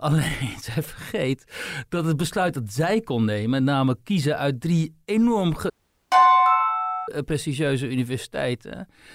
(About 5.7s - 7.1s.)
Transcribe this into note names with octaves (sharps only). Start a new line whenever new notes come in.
F#5 A5 C6
E6